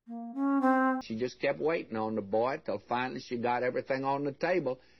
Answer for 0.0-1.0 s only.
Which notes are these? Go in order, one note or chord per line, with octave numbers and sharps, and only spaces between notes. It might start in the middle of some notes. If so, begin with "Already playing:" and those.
A#3
C#4
C4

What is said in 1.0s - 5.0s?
She just kept waiting on the boy till finally she got everything on the table.